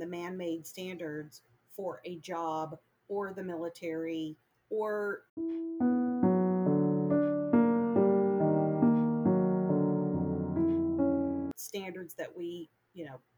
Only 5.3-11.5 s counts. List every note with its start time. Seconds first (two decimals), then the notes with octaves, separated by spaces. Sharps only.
5.37 E4
5.80 B3
6.23 F#3
6.66 D3
7.10 D4
7.53 A#3
7.96 G3
8.40 D#3
8.82 A#3
9.25 F#3
9.69 D3
10.13 F2
10.56 E4
10.99 C#4